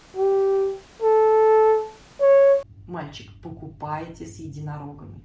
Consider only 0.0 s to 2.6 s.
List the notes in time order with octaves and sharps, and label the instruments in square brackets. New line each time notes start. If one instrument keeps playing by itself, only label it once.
[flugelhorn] G4
A4
C#5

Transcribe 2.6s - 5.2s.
мальчик, покупайте с единорогами.